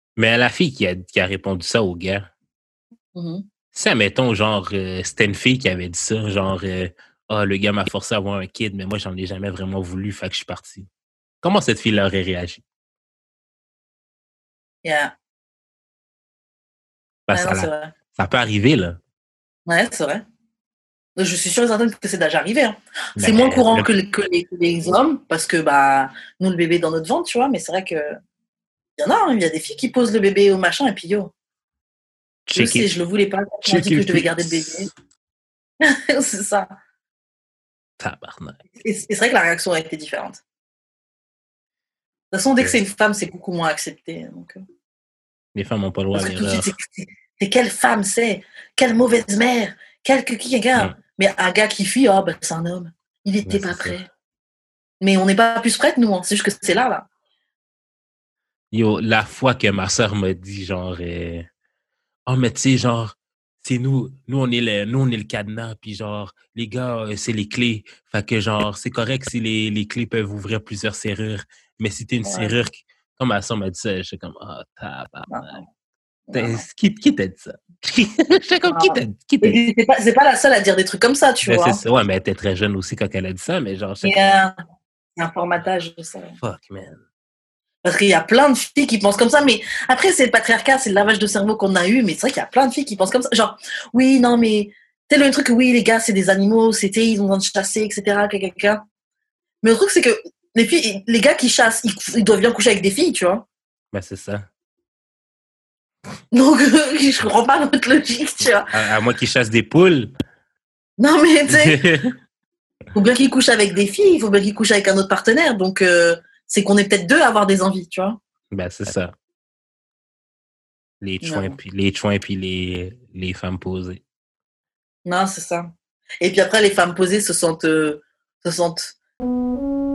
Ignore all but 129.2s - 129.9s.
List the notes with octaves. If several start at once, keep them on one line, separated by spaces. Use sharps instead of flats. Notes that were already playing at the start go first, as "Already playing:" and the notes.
Already playing: B3
C#4